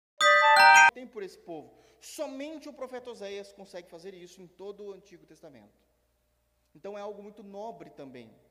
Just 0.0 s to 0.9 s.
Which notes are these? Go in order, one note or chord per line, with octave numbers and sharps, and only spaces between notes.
D5 D#6 G6 B6
A5
G5 A#5 F#6
C7 D#7 G7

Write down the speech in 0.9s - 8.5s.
tem por esse povo. Somente o profeta Oséias consegue fazer isso em todo o Antigo Testamento. Então é algo muito nobre também,